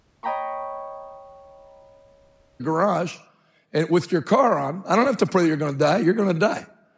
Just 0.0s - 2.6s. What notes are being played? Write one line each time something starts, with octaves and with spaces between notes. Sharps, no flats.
C#5 D#5 G5 A#5 B5 C#6